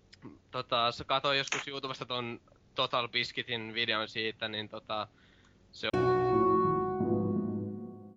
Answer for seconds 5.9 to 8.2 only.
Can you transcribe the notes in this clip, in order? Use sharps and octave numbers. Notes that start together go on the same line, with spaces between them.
B1 F#4
A2 F3
G#1
G#2 F3 B3
G#2